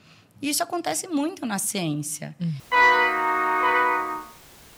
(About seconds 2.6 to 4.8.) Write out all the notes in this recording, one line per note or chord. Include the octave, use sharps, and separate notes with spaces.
A#3 D#4 F#4 B4 B5
B4 B5